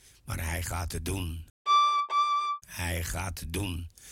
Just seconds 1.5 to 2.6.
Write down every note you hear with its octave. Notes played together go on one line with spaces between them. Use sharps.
D6
D6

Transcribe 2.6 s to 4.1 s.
Hij gaat het doen.